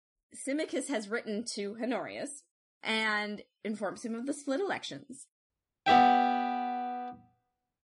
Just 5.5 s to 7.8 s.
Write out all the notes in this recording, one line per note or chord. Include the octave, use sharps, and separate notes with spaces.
B3 G4 E5 G5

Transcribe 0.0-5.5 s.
Symmachus has written to Honorius and informs him of the split elections.